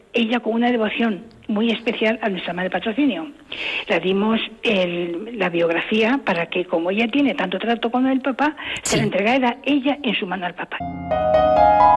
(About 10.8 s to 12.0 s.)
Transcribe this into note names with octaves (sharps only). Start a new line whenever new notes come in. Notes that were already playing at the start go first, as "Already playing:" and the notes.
Already playing: F2 C#3 F5
D#5 F#5
D#5 F#5
F5 G#5
G#5 B5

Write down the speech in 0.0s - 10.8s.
ella con una devoción muy especial a nuestra madre patrocinio. Le dimos el- la biografía para que como ella tiene tanto trato con el papá, se la entregara ella en su mano al papá.